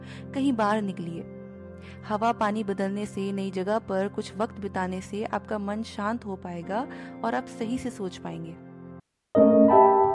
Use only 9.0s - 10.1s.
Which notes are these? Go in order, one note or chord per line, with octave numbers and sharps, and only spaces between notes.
A3 C#4 A#4 D#5
G4 E5 G5 A5 B5